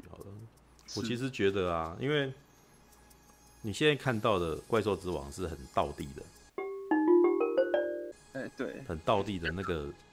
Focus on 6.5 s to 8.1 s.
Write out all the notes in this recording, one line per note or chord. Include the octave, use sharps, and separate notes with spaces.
G4
D#4
F4
G4
A#4
C5
D5